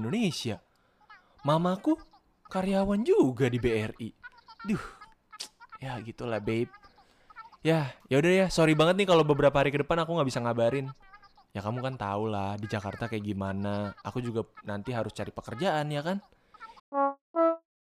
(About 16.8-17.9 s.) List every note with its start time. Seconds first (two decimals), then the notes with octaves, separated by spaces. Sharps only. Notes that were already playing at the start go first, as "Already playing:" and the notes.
16.93 C#4
17.36 E4